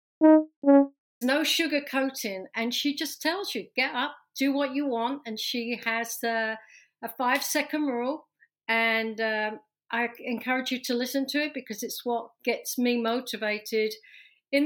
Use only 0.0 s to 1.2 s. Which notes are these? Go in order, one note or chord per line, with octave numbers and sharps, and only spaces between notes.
D#4
C#4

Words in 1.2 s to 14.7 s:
no sugar coating, and she just tells you get up, do what you want. And she has uh, a five second rule, and um, I encourage you to listen to it because it's what gets me motivated in